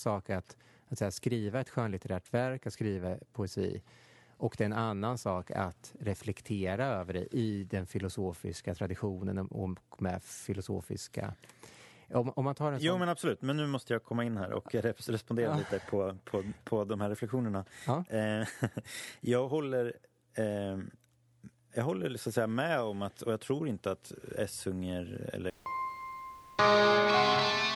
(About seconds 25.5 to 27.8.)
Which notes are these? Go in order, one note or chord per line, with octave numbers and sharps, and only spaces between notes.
C6
A#2 G#3 D6
C3 E5 F#5 C6 C#6
E5 A5